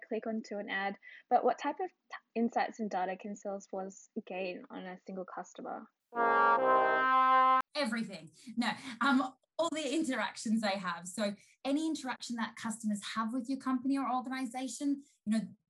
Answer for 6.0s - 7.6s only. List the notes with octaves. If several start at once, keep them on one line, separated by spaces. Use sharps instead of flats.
C#2 C#3 F3 A#3
C2 C3 D#3 C4